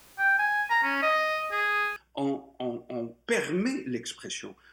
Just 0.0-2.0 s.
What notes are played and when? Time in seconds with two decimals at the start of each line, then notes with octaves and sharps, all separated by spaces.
0.19 G5
0.39 G#5
0.70 A#5
0.83 C#4
1.02 D#5
1.51 G#4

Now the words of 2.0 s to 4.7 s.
on, permet l'expression.